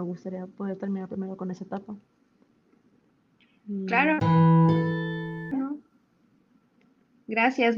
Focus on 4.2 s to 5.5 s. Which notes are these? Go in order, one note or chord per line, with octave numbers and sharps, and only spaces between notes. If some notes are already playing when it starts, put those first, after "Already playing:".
E3
A4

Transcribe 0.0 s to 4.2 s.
gustaría poder terminar primero con esa etapa. claro,